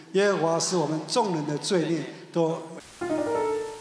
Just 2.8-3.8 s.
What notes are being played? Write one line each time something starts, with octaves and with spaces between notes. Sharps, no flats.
F4
D#4
D4
A#4
A4